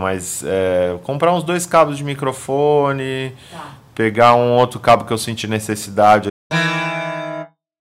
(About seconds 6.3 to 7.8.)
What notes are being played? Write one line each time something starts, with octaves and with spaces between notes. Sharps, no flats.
D#3 E3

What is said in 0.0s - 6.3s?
mas é, comprar uns dois cabos de microfone, Tá. pegar um outro cabo que eu senti necessidade